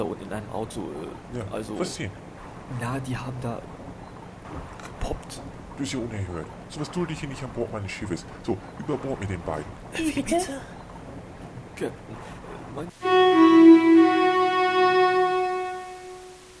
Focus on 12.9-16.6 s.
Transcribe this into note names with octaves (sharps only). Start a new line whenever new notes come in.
F#4
E4
E4
F#4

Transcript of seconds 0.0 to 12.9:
da unten in einem Auto, äh, Ja, also... was denn? Na, die haben da gepoppt. Das ist ja unerhört. So was dulde ich hier nicht an Bord meines Schiffes. So, über Bord mit den beiden. Wie bitte? Captain, meinen